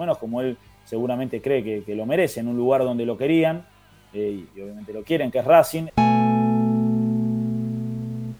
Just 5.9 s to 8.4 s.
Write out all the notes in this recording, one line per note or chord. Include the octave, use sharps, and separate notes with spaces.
B2 A3 G#5